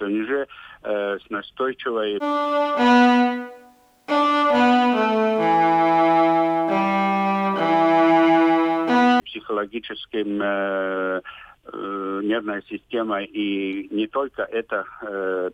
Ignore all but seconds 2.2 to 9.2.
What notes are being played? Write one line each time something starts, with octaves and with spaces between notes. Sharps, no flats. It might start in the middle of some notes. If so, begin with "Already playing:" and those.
Already playing: D4
B3
D4
B3
A3
E3
G3
E3
B3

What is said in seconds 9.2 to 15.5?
психологическим нервная система, и не только это